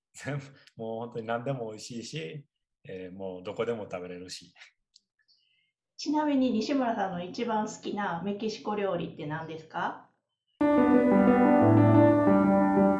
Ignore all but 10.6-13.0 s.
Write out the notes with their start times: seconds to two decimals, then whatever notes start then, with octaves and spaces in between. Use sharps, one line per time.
10.61 D4
10.78 B3
10.94 B3
11.11 G3
11.27 B3
11.45 D4
11.61 A2
11.77 D4
11.94 D4
12.11 D4
12.27 G3
12.44 G3
12.61 D4
12.77 G3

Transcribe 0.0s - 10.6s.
全部もう本当に何でも美味しいし、えーもうどこでも食べれるし。ちなみに西村さんの一番好きなメキシコ料理って何ですか？